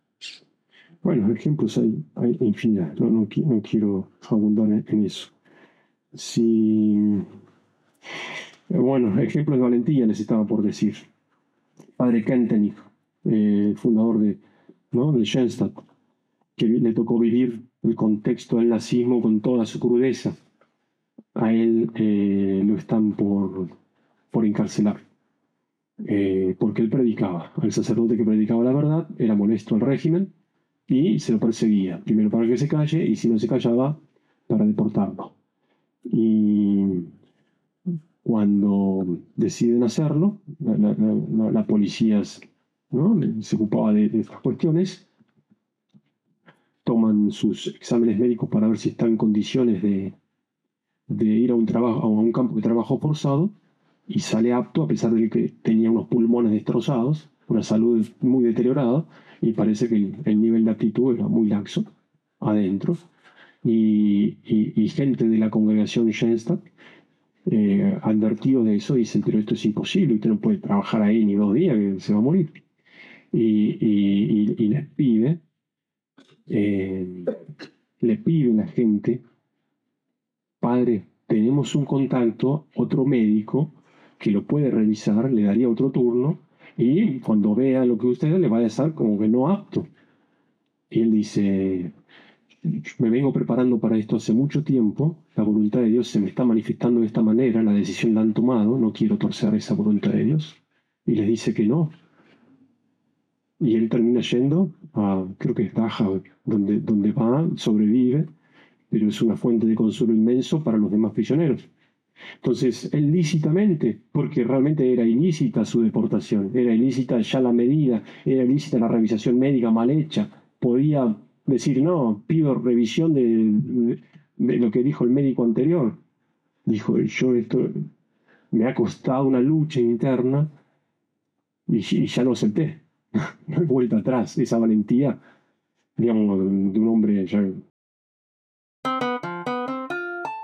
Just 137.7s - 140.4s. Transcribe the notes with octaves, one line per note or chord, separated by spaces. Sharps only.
C4
B3
F3
B3
C4
F4
A5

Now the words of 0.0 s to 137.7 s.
bueno, ejemplos hay, hay infinidad, no, no, quiero abundar en eso. Si bueno, ejemplos de valentía les estaba por decir. Padre Kentenich, eh, fundador de, ¿no? de Schoenstatt, que le tocó vivir el contexto del nazismo con toda su crudeza. A él eh, lo están por, por encarcelar, porque él predicaba. El sacerdote que predicaba la verdad era molesto al régimen y se lo perseguía, primero para que se calle y si no se callaba, para deportarlo. Y cuando deciden hacerlo, la, policía se ocupaba de, estas cuestiones, toman sus exámenes médicos para ver si está en condiciones de, ir a un, trabajo, a un campo de trabajo forzado y sale apto a pesar de que tenía unos pulmones destrozados, una salud muy deteriorada y parece que el, nivel de actitud era muy laxo adentro. Y, y gente de la congregación Schoenstatt eh, advertido de eso, dicen, pero esto es imposible, usted no puede trabajar ahí ni dos días, que se va a morir. Y, les pide, eh, le pide la gente, padre, tenemos un contacto, otro médico, que lo puede revisar, le daría otro turno, y cuando vea lo que usted le va a decir como que no apto. Y él dice, me vengo preparando para esto hace mucho tiempo, la voluntad de Dios se me está manifestando de esta manera, la decisión la han tomado, no quiero torcer esa voluntad de Dios. Y les dice que no. Y él termina yendo a, creo que es Dachau, donde, donde va, sobrevive, pero es una fuente de consuelo inmenso para los demás prisioneros. Entonces, él lícitamente, porque realmente era ilícita su deportación, era ilícita ya la medida, era ilícita la revisación médica mal hecha, podía decir, no, pido revisión de, lo que dijo el médico anterior. Dijo, yo esto me ha costado una lucha interna y, ya lo acepté. no vuelta atrás. Esa valentía, digamos, de un hombre ya